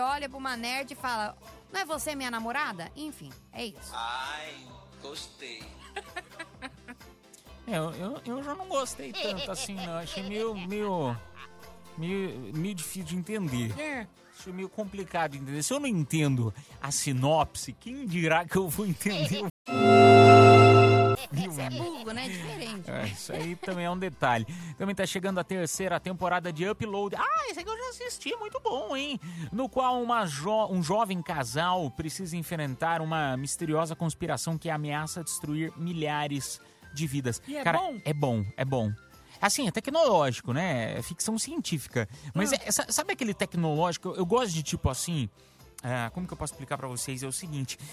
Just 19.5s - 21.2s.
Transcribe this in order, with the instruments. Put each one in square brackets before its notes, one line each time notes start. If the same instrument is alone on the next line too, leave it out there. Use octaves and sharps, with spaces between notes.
[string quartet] A2 C3 F5 E6